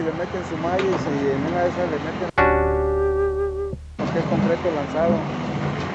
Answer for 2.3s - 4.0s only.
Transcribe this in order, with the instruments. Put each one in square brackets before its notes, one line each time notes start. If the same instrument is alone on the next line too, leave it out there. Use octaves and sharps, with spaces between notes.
[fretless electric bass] D1 [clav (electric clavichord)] C#4 D4 F#4 [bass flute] G4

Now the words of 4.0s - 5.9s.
lo que es completo lanzado.